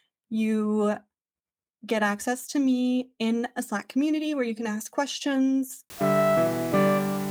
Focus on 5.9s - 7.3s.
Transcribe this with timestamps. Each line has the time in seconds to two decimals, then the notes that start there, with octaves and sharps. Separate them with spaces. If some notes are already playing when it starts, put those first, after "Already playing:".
6.01 D3 G3 E5
6.37 B2 E3
6.73 D3 G3 D5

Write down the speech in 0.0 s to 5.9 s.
you get access to me in a Slack community where you can ask questions.